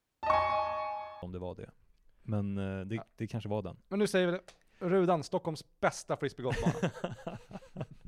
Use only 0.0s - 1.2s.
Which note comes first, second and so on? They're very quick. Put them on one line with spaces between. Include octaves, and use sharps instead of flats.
A5 D#5 C#6 G#5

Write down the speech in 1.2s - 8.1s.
om det var det. Men eh, det, Ja. det kanske var den. Men nu säger vi det. Rudan, Stockholms bästa frisbeegolfbana.